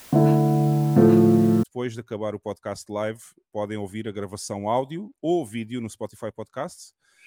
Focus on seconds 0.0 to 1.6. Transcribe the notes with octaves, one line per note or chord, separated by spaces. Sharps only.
D3 A3 E4
A2 F3 A3